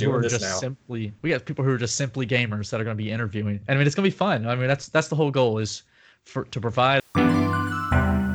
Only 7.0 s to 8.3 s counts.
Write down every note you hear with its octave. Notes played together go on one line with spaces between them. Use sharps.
G2 E3 B3 D4 D6
C6
D6
F#6
F#6
E6
E2 C3 G3 F#6